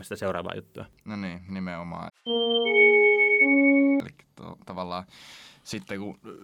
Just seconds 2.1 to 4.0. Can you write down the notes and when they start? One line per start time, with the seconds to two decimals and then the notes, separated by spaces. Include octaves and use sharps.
2.27 A#3 G7
2.66 G#4 C#7
3.42 C#4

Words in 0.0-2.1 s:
sitä seuraavaa juttua. No niin, nimenomaan.